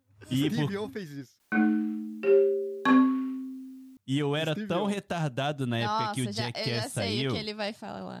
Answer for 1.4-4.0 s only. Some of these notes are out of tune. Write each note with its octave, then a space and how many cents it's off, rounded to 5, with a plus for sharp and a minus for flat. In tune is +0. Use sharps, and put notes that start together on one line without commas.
A3 +0 D#4 +0
G4 +15 C#5 -30
C4 +0 C#6 +0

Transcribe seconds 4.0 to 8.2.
e eu era Steve tão O. retardado na época que o Nossa, já, eu Jackass já sei saiu. o que ele vai falar.